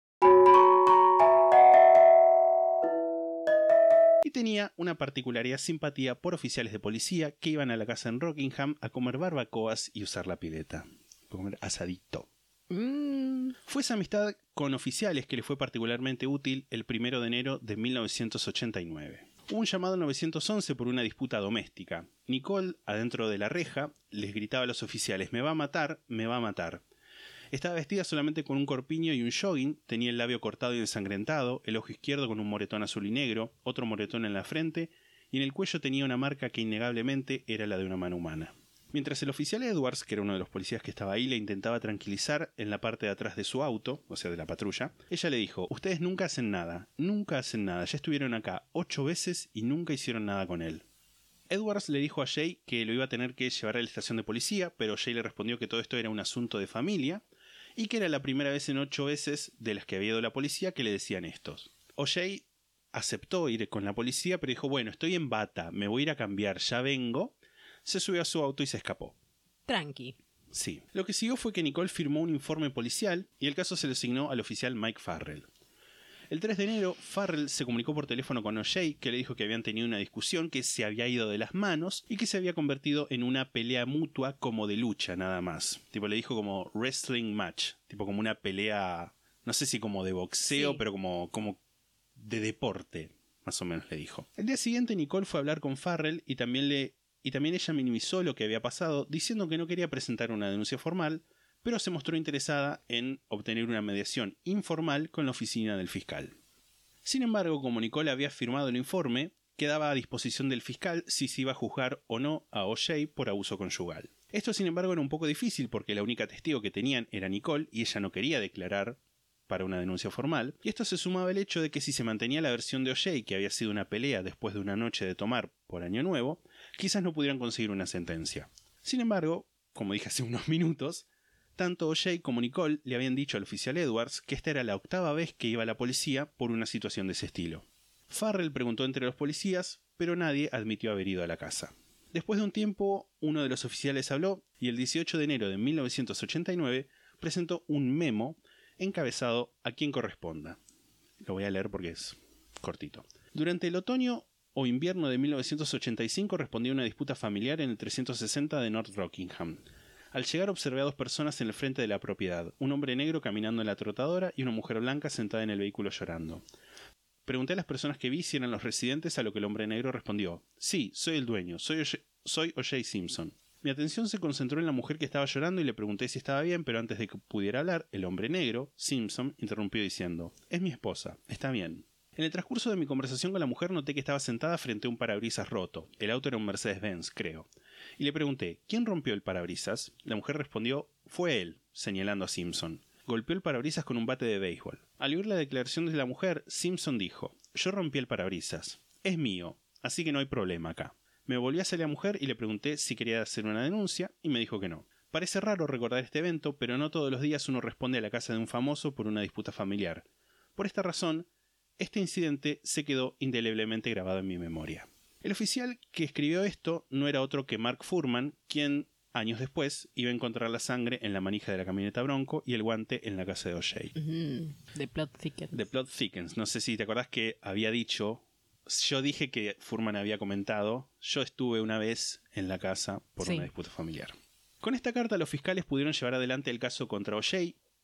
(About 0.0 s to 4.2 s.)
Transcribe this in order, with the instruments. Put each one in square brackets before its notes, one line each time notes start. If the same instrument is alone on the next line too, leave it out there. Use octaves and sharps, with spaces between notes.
[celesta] F#4 C#5 G#5 B5
B5
A#5 C#6
A#5 C#6
E5 G#5
D#5 F#5
E5
E5
E4 B4
D#5
E5
E5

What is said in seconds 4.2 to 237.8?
Y tenía una particularidad simpatía por oficiales de policía que iban a la casa en Rockingham a comer barbacoas y usar la pileta. Comer asadito. Mm, Fue esa amistad con oficiales que le fue particularmente útil el primero de enero de 1989. Un llamado al 911 por una disputa doméstica. Nicole, adentro de la reja, les gritaba a los oficiales: Me va a matar, me va a matar. Estaba vestida solamente con un corpiño y un jogging, tenía el labio cortado y ensangrentado, el ojo izquierdo con un moretón azul y negro, otro moretón en la frente, y en el cuello tenía una marca que innegablemente era la de una mano humana. Mientras el oficial Edwards, que era uno de los policías que estaba ahí, le intentaba tranquilizar en la parte de atrás de su auto, o sea, de la patrulla, ella le dijo, ustedes nunca hacen nada, nunca hacen nada, ya estuvieron acá ocho veces y nunca hicieron nada con él. Edwards le dijo a Jay que lo iba a tener que llevar a la estación de policía, pero Jay le respondió que todo esto era un asunto de familia y que era la primera vez en ocho veces de las que había ido la policía que le decían estos. O'Shea aceptó ir con la policía, pero dijo, bueno, estoy en bata, me voy a ir a cambiar, ya vengo. Se subió a su auto y se escapó. Tranqui. Sí. Lo que siguió fue que Nicole firmó un informe policial y el caso se le asignó al oficial Mike Farrell. El 3 de enero, Farrell se comunicó por teléfono con O'Shea, que le dijo que habían tenido una discusión que se había ido de las manos y que se había convertido en una pelea mutua como de lucha, nada más. Tipo, le dijo como wrestling match, tipo como una pelea, no sé si como de boxeo, Sí. pero como, como de deporte, más o menos le dijo. El día siguiente, Nicole fue a hablar con Farrell y también le. Y también ella minimizó lo que había pasado, diciendo que no quería presentar una denuncia formal, pero se mostró interesada en obtener una mediación informal con la oficina del fiscal. Sin embargo, como Nicole había firmado el informe, quedaba a disposición del fiscal si se iba a juzgar o no a O'Shea por abuso conyugal. Esto, sin embargo, era un poco difícil porque la única testigo que tenían era Nicole y ella no quería declarar para una denuncia formal, y esto se sumaba al hecho de que si se mantenía la versión de O'Shea, que había sido una pelea después de una noche de tomar por Año Nuevo, quizás no pudieran conseguir una sentencia. Sin embargo, como dije hace unos minutos, tanto O'Shea como Nicole le habían dicho al oficial Edwards que esta era la octava vez que iba a la policía por una situación de ese estilo. Farrell preguntó entre los policías, pero nadie admitió haber ido a la casa. Después de un tiempo, uno de los oficiales habló y el 18 de enero de 1989 presentó un memo encabezado a quien corresponda. Lo voy a leer porque es cortito. Durante el otoño o invierno de 1985 respondió a una disputa familiar en el 360 de North Rockingham. Al llegar observé a dos personas en el frente de la propiedad, un hombre negro caminando en la trotadora y una mujer blanca sentada en el vehículo llorando. Pregunté a las personas que vi si eran los residentes, a lo que el hombre negro respondió: Sí, soy el dueño, soy O'Shea Simpson. Mi atención se concentró en la mujer que estaba llorando y le pregunté si estaba bien, pero antes de que pudiera hablar, el hombre negro, Simpson, interrumpió diciendo: Es mi esposa, está bien. En el transcurso de mi conversación con la mujer noté que estaba sentada frente a un parabrisas roto. El auto era un Mercedes-Benz, creo. Y le pregunté, ¿quién rompió el parabrisas? La mujer respondió, fue él, señalando a Simpson. Golpeó el parabrisas con un bate de béisbol. Al oír la declaración de la mujer, Simpson dijo, yo rompí el parabrisas. Es mío, así que no hay problema acá. Me volví hacia la mujer y le pregunté si quería hacer una denuncia y me dijo que no. Parece raro recordar este evento, pero no todos los días uno responde a la casa de un famoso por una disputa familiar. Por esta razón, este incidente se quedó indeleblemente grabado en mi memoria. El oficial que escribió esto no era otro que Mark Furman, quien años después iba a encontrar la sangre en la manija de la camioneta Bronco y el guante en la casa de O'Shea. The plot thickens. The plot thickens. No sé si te acordás que había dicho. Yo dije que Furman había comentado. Yo estuve una vez en la casa por Sí. una disputa familiar. Con esta carta, los fiscales pudieron llevar adelante el caso contra O'Shea,